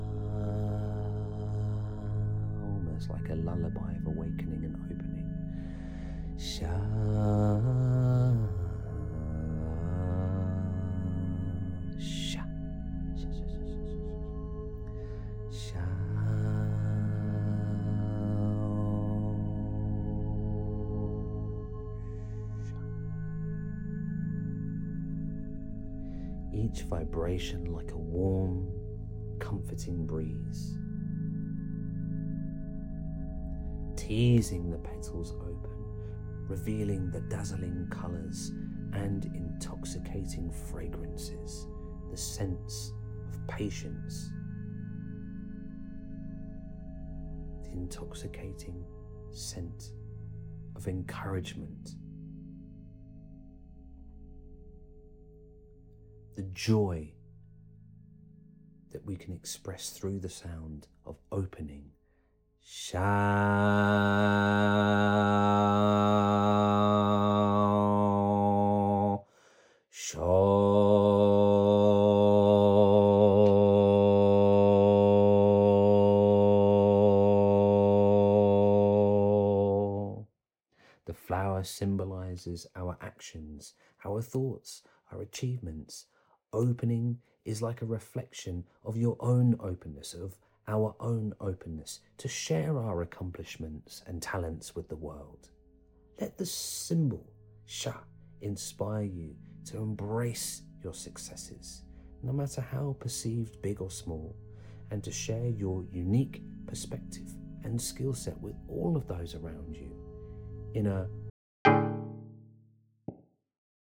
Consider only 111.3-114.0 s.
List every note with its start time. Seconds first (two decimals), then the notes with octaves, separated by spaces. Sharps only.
111.65 A2 D3 G#4 G5